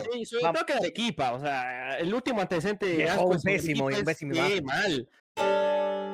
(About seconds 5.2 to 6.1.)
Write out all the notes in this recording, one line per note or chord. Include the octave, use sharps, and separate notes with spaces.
G3 C#4 D4 A4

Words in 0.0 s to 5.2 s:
¿no? Sí, sobre todo que de equipa, o sea, el último antecedente de un pésimo, un pésimo. Sí, mal.